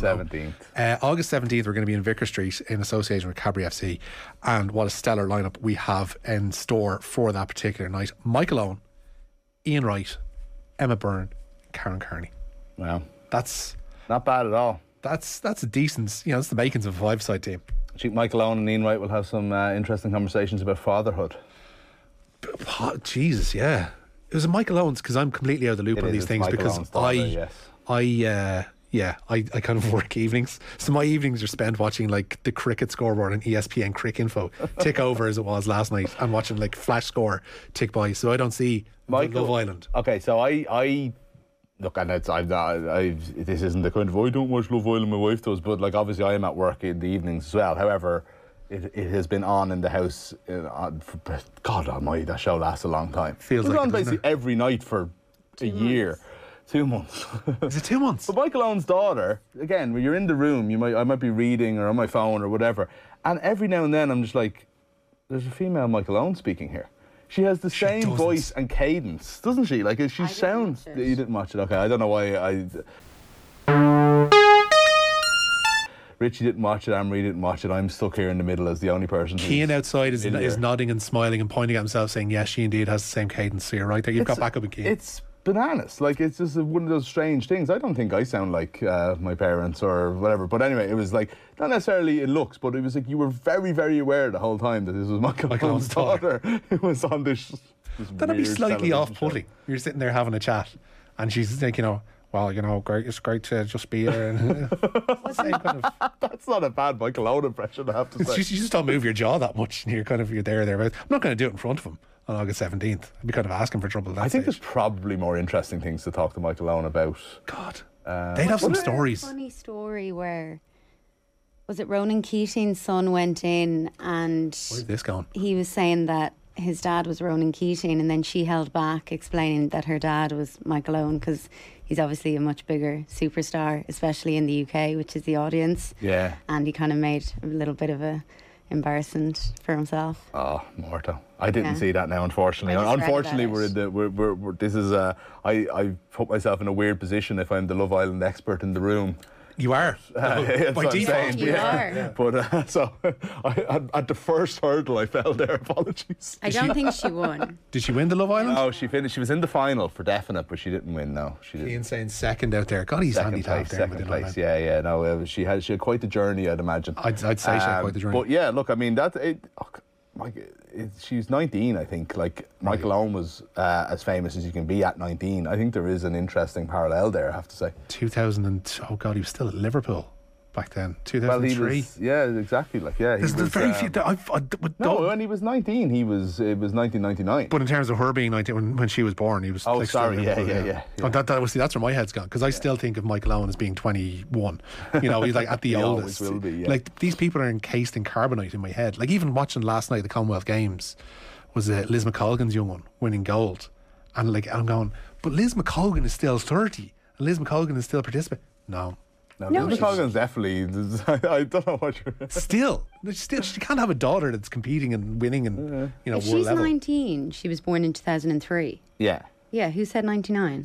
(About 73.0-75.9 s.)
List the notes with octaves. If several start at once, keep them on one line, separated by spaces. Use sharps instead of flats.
D3
G#4
D#5
D#5
F6
A5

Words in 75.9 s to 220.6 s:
Richie didn't watch it. Anne-Marie didn't watch it. I'm stuck here in the middle as the only person. who's Keane outside is, is nodding and smiling and pointing at himself, saying, "Yes, she indeed has the same cadence." So you're right there. You've got It's- back up in Keane. It's bananas. Like it's just one of those strange things. I don't think I sound like uh, my parents or whatever. But anyway, it was like not necessarily in looks, but it was like you were very, very aware the whole time that this was Michael, Michael Owen's Owen's daughter who was on this. this That'd be slightly off-putting. show. You're sitting there having a chat, and she's like, you know, well, you know, great. It's great to just be here. And kind of. That's not a bad Michael Owen impression, I have to say. just, you just don't move your jaw that much, and you're kind of you're there there. But I'm not going to do it in front of him on August 17th. I'd be kind of asking for trouble. At that I think there's probably more interesting things to talk to Michael Owen about. God, Uh, they'd have some Well, stories. Funny story where was it Ronan Keating's son went in and Where's this going? he was saying that his dad was Ronan Keating, and then she held back, explaining that her dad was Michael Owen because he's obviously a much bigger superstar, especially in the UK, which is the audience. Yeah. And he kind of made a little bit of a embarrassment for himself. Oh, mortal! I didn't Yeah. see that now. Unfortunately, I just read about unfortunately, we're in the we're, we're, we're this is uh, I I put myself in a weird position if I'm the Love Island expert in the room. You are. That's By default. saying, You yeah. are. But uh, so I, at, at the first hurdle, I fell there. Apologies. I don't think she won. Did she win the Love Island? Oh, she finished. She was in the final for definite, but she didn't win. No, she didn't. Ian saying second out there. God, he's handy second to have place, there. second with the place. Yeah, yeah. No, it she had she had quite the journey, I'd imagine. I'd- I'd say she had quite the journey. But yeah, look, I mean that. It, oh, like, it, she's 19, I think. Like Michael Owen was uh, as famous as you can be at 19. I think there is an interesting parallel there. I have to say. 2000 and oh god, he was still at Liverpool back then. Well, 2003. was. Yeah, exactly. Like yeah, he There's, was, very um, few. That I've, I, with No, Dom- when he was 19, he was. It was 1999. but in terms of her being 19 when, when she was born, he was. Oh, like, sorry, at yeah, Liverpool, yeah, yeah, Oh, that, that was that's where my head's gone because I still think of Michael Owen as being 21. You know, he's like at the He always oldest. will be, yeah. Like these people are encased in carbonite in my head. Like even watching last night the Commonwealth Games was uh, Liz McColgan's young one winning gold, and like I'm going, but Liz McColgan is still 30, and Liz McColgan is still participating. No, no, No, Liz she's- definitely. I don't know what you're. still, still, she can't have a daughter that's competing and winning and you know If world she's level. 19, she was born in 2003. Yeah. Yeah, who said 99?